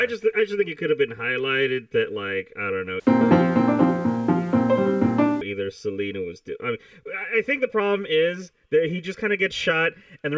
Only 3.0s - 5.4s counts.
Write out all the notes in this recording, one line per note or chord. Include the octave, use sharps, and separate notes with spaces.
A#2 C4
A#3
F3 C4
A#2 C4
D4
F3 C4
A#2
F3
A#2 C4
C5
G3
C4
A#2 C4
D4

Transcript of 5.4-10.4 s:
either Selina was do- I mean I I think the problem is that he just kind of gets shot and the